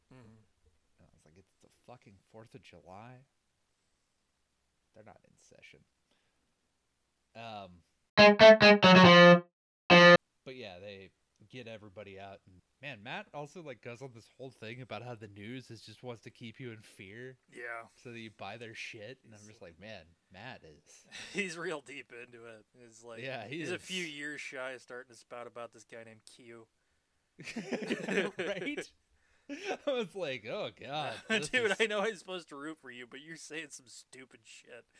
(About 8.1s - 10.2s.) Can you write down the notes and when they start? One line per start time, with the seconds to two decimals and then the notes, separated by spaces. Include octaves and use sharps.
8.19 G#3
8.41 A3
8.62 G#3
8.84 F#3
8.96 F#3
9.05 F3
9.91 F3